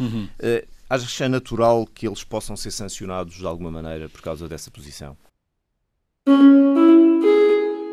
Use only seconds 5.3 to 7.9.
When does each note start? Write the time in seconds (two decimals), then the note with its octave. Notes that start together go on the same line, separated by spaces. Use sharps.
6.27 C#4
6.76 E4
7.23 G#4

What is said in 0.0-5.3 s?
Uhum. Uh, acha natural que eles possam ser sancionados de alguma maneira por causa dessa posição?